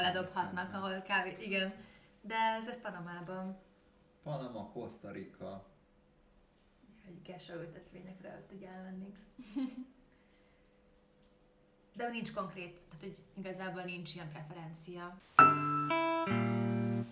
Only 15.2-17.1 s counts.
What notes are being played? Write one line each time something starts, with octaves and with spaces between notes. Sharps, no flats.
D3 E6
E4
A#2 G3